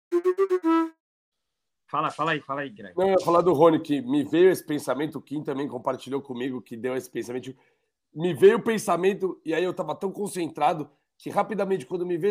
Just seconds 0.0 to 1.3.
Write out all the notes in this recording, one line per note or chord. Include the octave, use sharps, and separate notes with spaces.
F4
F#4
G4
F#4
E4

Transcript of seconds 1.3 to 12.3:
Fala, fala aí, fala aí, Greg. Não, eu ia falar do Rony, que me veio esse pensamento, o Kim também compartilhou comigo, que deu esse pensamento. Me veio o pensamento, e aí eu tava tão concentrado que rapidamente, quando me veio